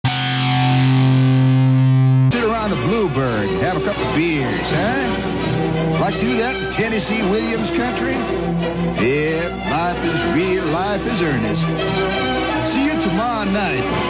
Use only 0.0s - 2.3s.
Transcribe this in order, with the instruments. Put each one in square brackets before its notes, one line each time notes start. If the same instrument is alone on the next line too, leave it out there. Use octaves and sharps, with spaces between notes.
[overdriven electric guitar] C3 F#5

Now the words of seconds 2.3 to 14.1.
sit around the Bluebird and have a couple of beers, huh? Like do that in Tennessee Williams country? Yeah, life is real, life is earnest. See you tomorrow night,